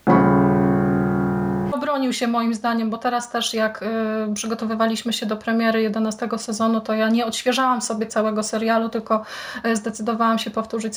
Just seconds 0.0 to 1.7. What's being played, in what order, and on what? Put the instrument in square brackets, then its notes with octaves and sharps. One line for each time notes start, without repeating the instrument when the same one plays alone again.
[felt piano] D#1 C#3 B5 C#6